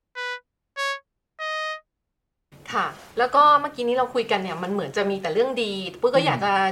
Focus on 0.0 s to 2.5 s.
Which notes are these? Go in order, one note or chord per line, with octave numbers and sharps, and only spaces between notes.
B4
C#5
D#5